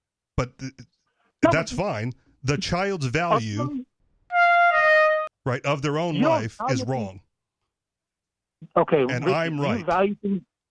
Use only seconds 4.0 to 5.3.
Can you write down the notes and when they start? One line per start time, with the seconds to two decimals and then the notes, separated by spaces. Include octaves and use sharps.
4.33 F5
4.72 D#5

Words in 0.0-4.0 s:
but th- No, that's fine. The child's value,